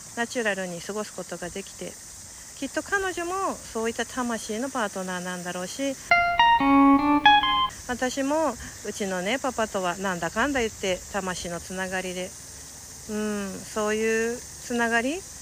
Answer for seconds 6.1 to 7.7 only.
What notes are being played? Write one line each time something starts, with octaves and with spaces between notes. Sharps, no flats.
F5
A#5
C#4
D4
G#5
C6